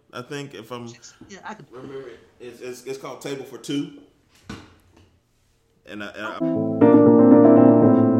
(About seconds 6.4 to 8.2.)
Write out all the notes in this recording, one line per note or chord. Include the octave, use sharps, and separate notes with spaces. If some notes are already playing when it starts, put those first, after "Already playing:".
Already playing: E3 C4 E4
A2
A#2 A#3 D4
A#3 D4
A#2 A#3
C4
A#2 A#3 D4
C4 E4
A#2 C4
C4
A2 C4 E4